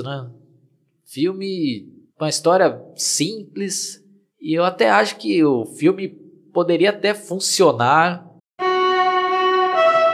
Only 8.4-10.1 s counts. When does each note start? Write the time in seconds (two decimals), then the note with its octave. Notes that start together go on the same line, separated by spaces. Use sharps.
8.61 F#4
9.29 F#4
9.75 E5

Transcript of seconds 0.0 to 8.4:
né? Filme uma história simples e eu até acho que o filme poderia até funcionar